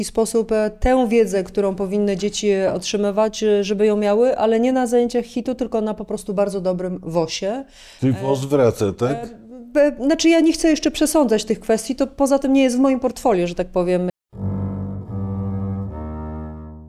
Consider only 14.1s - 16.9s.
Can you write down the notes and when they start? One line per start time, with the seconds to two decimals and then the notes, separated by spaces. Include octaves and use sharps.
14.34 G1 F#2
15.03 A1 G2
15.89 D#2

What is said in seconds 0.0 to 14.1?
sposób e, tę wiedzę, którą powinny dzieci otrzymywać, e, żeby ją miały, ale nie na zajęciach hitu, tylko na po prostu bardzo dobrym WOSie. Czyli WOS wraca, tak? Znaczy ja nie chcę jeszcze przesądzać tych kwestii, to poza tym nie jest w moim portfolio, że tak powiem,